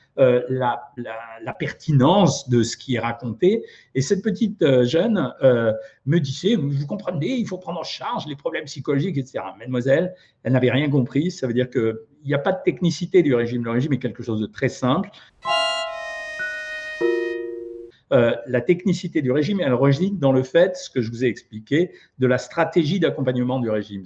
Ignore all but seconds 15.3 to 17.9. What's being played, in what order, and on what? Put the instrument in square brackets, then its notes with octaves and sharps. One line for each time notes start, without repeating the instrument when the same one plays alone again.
[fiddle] E5 F6 [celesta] F5 G#5 C6
[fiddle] D#5
[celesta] F#6
F4 F#4 A#4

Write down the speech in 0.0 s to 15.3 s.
euh, la, pertinence de ce qui est raconté. Et cette petite euh, jeune euh, me disait, vous comprenez, il faut prendre en charge les problèmes psychologiques, etc. Mademoiselle, elle n'avait rien compris. Ça veut dire qu'il n'y a pas de technicité du régime. Le régime est quelque chose de très simple.